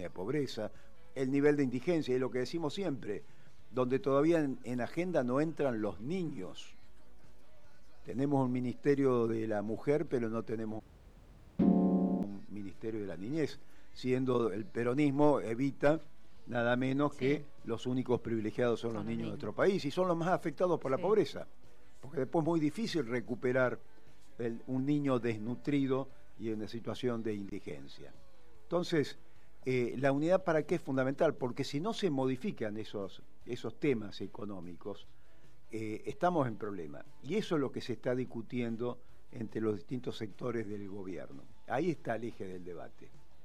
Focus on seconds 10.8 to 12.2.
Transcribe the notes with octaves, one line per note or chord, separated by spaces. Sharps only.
F#3 G3 A3 C4 D4 F4